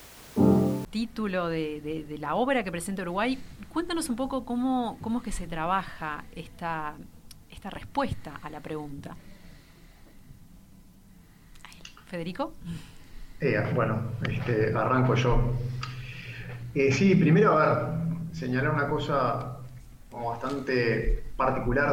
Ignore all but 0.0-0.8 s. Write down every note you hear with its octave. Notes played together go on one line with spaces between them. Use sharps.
F2 C3 G3 D4 A4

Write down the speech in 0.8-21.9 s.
título de, la obra que presenta Uruguay, cuéntanos un poco cómo, cómo es que se trabaja esta, esta respuesta a la pregunta. Federico. Eh, bueno, este, arranco yo. Eh, sí, primero, a ver, señalar una cosa como bastante particular